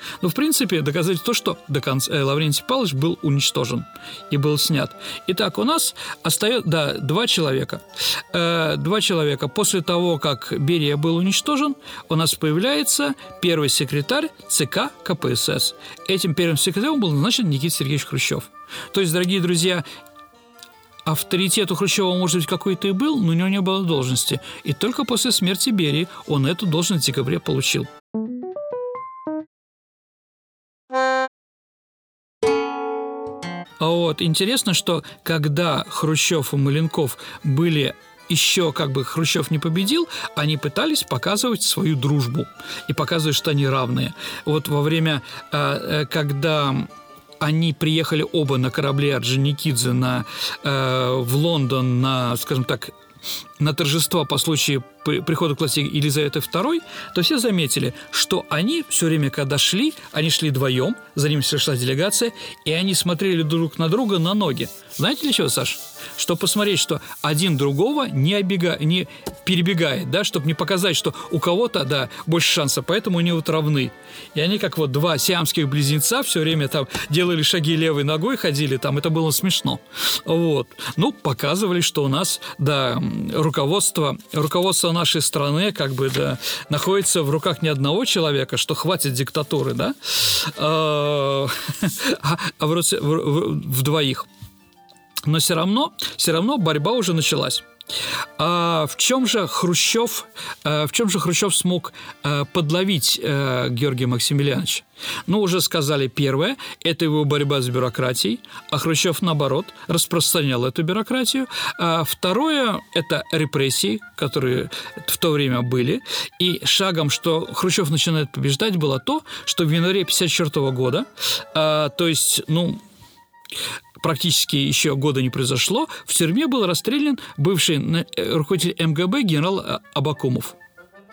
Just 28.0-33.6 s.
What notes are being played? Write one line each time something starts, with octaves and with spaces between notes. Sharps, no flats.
A3
B3
F#4
D5
B4
C6
D#4
C4
B3 C#4 A4
F3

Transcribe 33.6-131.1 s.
А вот интересно, что когда Хрущев и Маленков были еще как бы Хрущев не победил, они пытались показывать свою дружбу и показывать, что они равные. Вот во время, э, э, когда они приехали оба на корабле Орджоникидзе на, э, в Лондон на, скажем так, на торжества по случаю прихода к власти Елизаветы II, то все заметили, что они все время, когда шли, они шли вдвоем, за ними шла делегация, и они смотрели друг на друга на ноги. Знаете для чего, Саш? Чтобы посмотреть, что один другого не, обега... не перебегает, да, чтобы не показать, что у кого-то, да, больше шанса, поэтому они вот равны. И они, как вот два сиамских близнеца, все время там делали шаги левой ногой, ходили там, это было смешно. Вот. Ну, показывали, что у нас, да, руководство, руководство нашей страны, как бы, да, находится в руках не одного человека, что хватит диктатуры, да, а, а в двоих. Но все равно, все равно борьба уже началась. А в чем же Хрущев, э, в чем же Хрущев смог э, подловить э, Георгия Максимилиановича? Ну, уже сказали первое, это его борьба с бюрократией, а Хрущев, наоборот, распространял эту бюрократию. А второе– это репрессии, которые в то время были. И шагом, что Хрущев начинает побеждать, было то, что в январе 1954 года, то есть, ну, практически еще года не произошло, в тюрьме был расстрелян бывший э, руководитель МГБ генерал э, Абакумов.